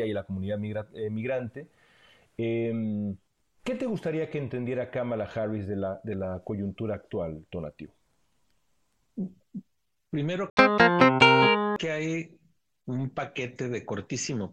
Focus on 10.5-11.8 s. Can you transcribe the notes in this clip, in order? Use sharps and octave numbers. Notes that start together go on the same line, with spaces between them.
G#3 C4
F3 A#3
C3 C4
C3 A#4
G#3